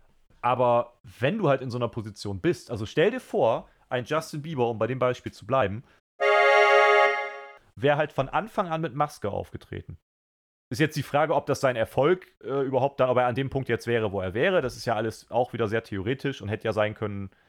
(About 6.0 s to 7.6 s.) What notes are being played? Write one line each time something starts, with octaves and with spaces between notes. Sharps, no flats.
G#4 C#5 D#5 F5